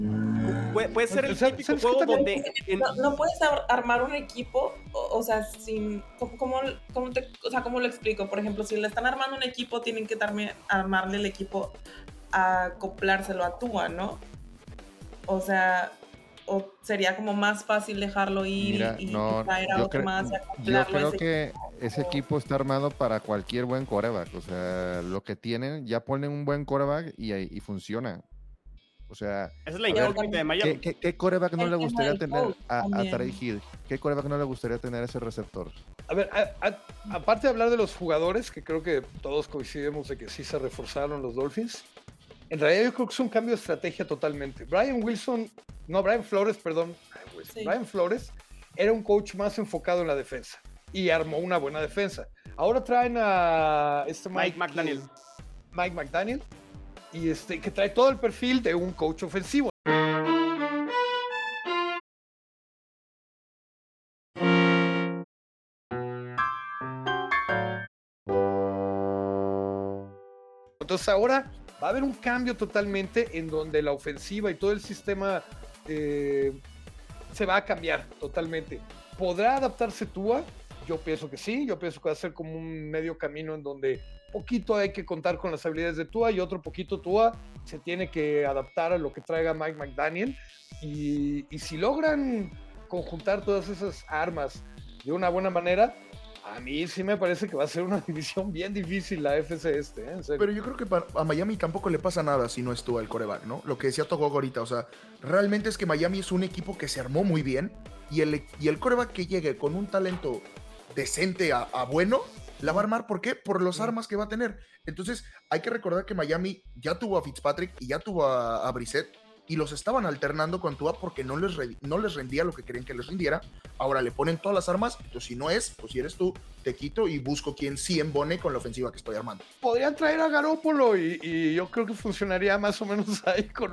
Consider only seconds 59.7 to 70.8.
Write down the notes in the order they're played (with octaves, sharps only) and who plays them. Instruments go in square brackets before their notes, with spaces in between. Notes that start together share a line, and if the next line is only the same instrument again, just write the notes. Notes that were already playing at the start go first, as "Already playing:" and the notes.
[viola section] D#3
E4
D4
B4
A5
F4
[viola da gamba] F3 C#4 A#4
[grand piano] B2
C6 D6 E6 G6 G#6
C3
C#4 F#4 G4 C6 G6 G7
C#6 G#6 A6 C7 C#7
A2 F#3 C#5 D5 F5 G6
[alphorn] G2 [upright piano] G4 B4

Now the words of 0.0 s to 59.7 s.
Puede, puede ser el ¿Sabes- típico sabes qué juego también? donde... No, no puedes ar- armar un equipo, o, o sea, sin. ¿cómo, cómo, cómo te- o sea, ¿cómo lo explico? Por ejemplo, si le están armando un equipo, tienen que darme- armarle el equipo a acoplárselo a Tua, ¿no? O sea, o sería como más fácil dejarlo ir Mira, y, y no, traer a otro más y yo a creo ese que ese equipo. está armado para cualquier buen coreback. O sea, lo que tienen, ya ponen un buen coreback y, ahí- y funciona. O sea, Esa es la de Miami. ¿qué, qué, qué coreback no El le gustaría tener a, a. Tarek Hill? ¿Qué coreback no le gustaría tener ese receptor? A ver, a- a- aparte de hablar de los jugadores, que creo que todos coincidimos de que sí se reforzaron los Dolphins, en realidad yo creo que es un cambio de estrategia totalmente. Brian Wilson, no, Brian Flores, perdón, Brian Wilson, Sí. Brian Flores era un coach más enfocado en la defensa y armó una buena defensa. Ahora traen a este Mike McDaniel. Mike McDaniel y este que trae todo el perfil de un coach ofensivo.